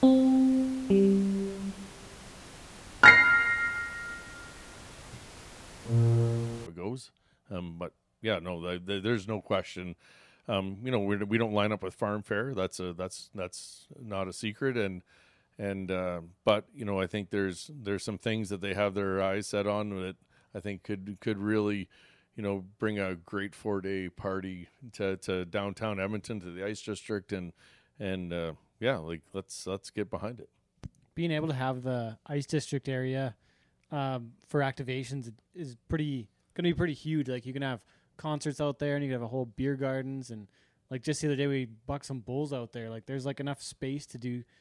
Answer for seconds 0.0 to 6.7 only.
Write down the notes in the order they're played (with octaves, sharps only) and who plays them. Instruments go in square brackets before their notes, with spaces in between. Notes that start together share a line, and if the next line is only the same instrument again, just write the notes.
[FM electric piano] C4
G3
[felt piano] F6 A#6 C7
[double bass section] A#2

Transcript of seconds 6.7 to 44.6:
it goes. Um, but yeah, no, th- th- there's no question. Um, you know, we're, we don't line up with Farm Fair. That's a that's that's not a secret, and and uh, but you know, I think there's there's some things that they have their eyes set on that I think could could really, you know, bring a great four day party to, to downtown Edmonton to the Ice District, and and uh, yeah, like let's let's get behind it. Being able to have the ice district area um, for activations is pretty going to be pretty huge. Like you can have concerts out there, and you have a whole beer gardens, and like just the other day we bucked some bulls out there. Like there's like enough space to do